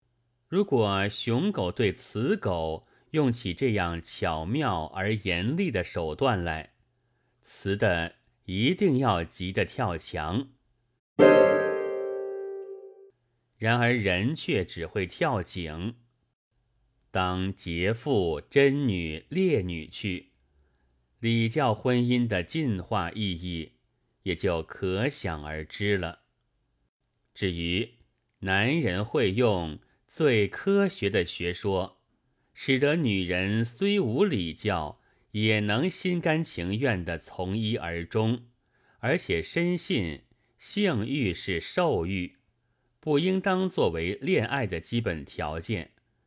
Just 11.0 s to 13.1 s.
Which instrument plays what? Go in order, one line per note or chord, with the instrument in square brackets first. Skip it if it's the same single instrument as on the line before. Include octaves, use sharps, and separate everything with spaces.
[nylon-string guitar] G4 A4 A#4 C5 C#5 D#5